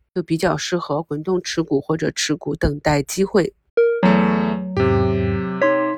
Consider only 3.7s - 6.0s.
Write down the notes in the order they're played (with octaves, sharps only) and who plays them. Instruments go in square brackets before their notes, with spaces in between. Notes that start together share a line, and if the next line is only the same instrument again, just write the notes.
[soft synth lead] A#4
[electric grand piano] E2 A3 [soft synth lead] F#3
[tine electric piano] E2 G#2 [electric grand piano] C3 G4
[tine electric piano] D#4 C6 B6 [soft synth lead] C#5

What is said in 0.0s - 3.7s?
就比较适合滚动持股或者持股等待机会，